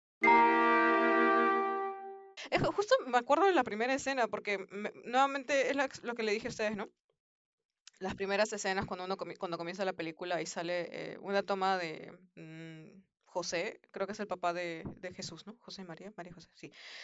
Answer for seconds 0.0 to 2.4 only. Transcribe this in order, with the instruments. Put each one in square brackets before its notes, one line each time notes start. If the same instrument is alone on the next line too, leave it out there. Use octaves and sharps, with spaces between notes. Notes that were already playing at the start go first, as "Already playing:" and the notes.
[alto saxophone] A#3 [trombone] E4 [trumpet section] G4 [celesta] A#5 C7